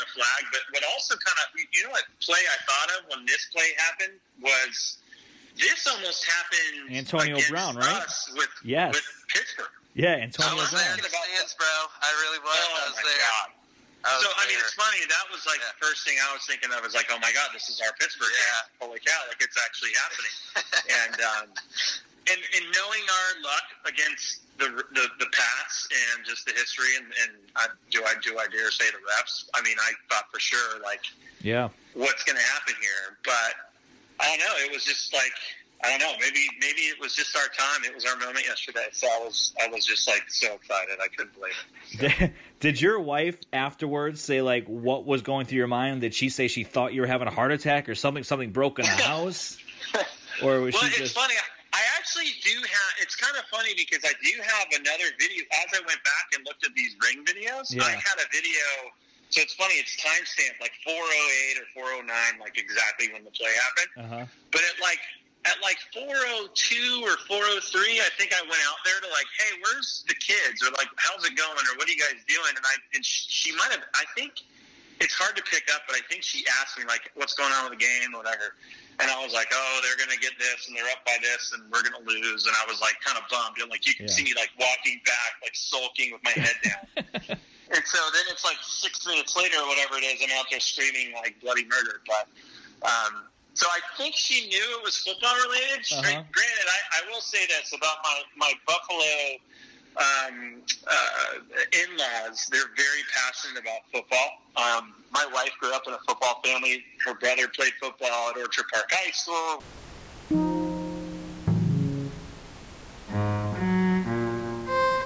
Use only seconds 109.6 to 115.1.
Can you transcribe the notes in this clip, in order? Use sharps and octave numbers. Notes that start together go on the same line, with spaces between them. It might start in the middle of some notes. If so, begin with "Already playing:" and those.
F3 D#4
A2 E3 F#3
C#3
G#2
F#3
A#2
C5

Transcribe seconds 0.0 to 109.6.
the flag, but what also kind of, you know what play I thought of when this play happened was this almost happened Antonio against Brown, right? us with, Yes. with Pittsburgh. Yeah, Antonio I was Brown. there in the stands, bro. I really was. Oh I was my there. god! I was so I mean, it's funny. That was like the first thing I was thinking of. Was like, oh my god, this is our Pittsburgh game. Holy cow! Like it's actually happening. and um, and and knowing our luck against the the, the Pats and just the history and and I, do I do I dare say the refs? I mean, I thought for sure like Yeah. what's going to happen here, but I don't know. It was just like. I don't know. Maybe maybe it was just our time. It was our moment yesterday. So I was I was just like so excited. I couldn't believe it. Did, did your wife afterwards say like what was going through your mind? Did she say she thought you were having a heart attack or something? Something broke in the house, or was she well, she it's funny. I actually do have. It's kind of funny because I do have another video. As I went back and looked at these ring videos, Yeah. I had a video. So it's funny. It's timestamped like 408 or 409, like exactly when the play happened. Uh huh. But at like at like 402 or 403, I think I went out there to like, hey, where's the kids? Or like, how's it going? Or what are you guys doing? And I and she, she might have. I think it's hard to pick up, but I think she asked me like, what's going on with the game, or whatever. And I was like, oh, they're going to get this, and they're up by this, and we're going to lose. And I was like, kind of bummed. And like, you can Yeah. see me like walking back, like sulking with my head down. and so then it's like six minutes later, or whatever it is, I'm out there screaming like bloody murder. But um, so I think she knew it was football related. Uh-huh. Granted, I, I will say this about my my Buffalo um, uh, in-laws. They're very passionate about football. Um, my wife grew up in a football family. Her brother played football at Orchard Park High School.